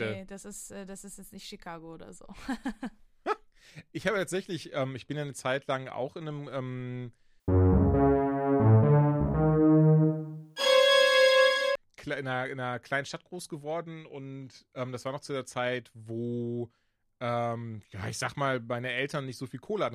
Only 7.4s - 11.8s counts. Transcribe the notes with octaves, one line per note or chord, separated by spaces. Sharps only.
F#2
C#2
C#3
A2
D3
C#2
D#3
C5 C#5 G#6